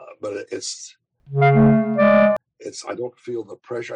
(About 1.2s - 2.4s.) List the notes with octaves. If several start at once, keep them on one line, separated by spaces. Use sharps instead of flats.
C#3
F5
A3
G#3 D5